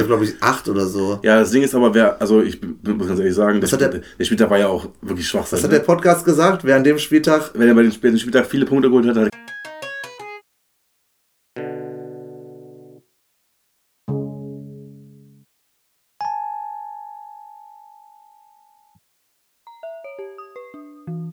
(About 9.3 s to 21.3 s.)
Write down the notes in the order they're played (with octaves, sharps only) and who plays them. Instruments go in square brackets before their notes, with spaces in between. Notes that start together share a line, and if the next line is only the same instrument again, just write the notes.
[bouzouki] A#3
G#5
D#4
C#5
B4
G#4
[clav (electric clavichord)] B2 D3
[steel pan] C#3 G#3
[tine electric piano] G#5 A5
[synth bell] A#5
E5
C#5
G4
D#6
B4
D4
E3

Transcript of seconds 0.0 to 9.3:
habe, glaube ich, acht oder so. Ja, das Ding ist aber, wer, also ich muss ganz ehrlich sagen, der, hat der- Spiel, der Spieltag war ja auch wirklich schwach. Was hat der Podcast gesagt? Wer an dem Spieltag Wenn er bei späten Spieltag viele Punkte geholt hat, hat er